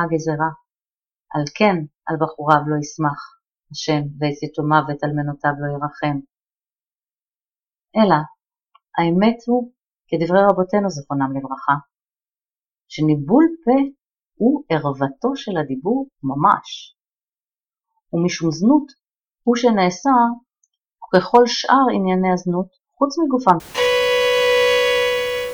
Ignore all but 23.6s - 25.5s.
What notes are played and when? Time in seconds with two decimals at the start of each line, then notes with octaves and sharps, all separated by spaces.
23.74 B4 C#5